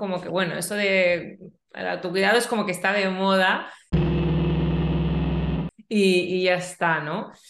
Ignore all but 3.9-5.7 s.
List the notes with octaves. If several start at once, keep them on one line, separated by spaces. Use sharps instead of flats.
C2 D#3 F3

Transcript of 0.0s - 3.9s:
Como que, bueno, eso de el autocuidado es como que está de moda